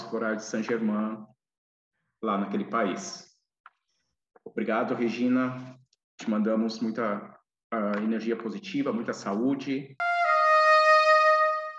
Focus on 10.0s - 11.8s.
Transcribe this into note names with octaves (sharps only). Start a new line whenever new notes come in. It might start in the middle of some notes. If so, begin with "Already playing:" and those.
Already playing: F5
D#5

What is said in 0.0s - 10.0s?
florais de Saint-Germain, lá naquele país. Obrigado, Regina. Te mandamos muita uh, energia positiva, muita saúde,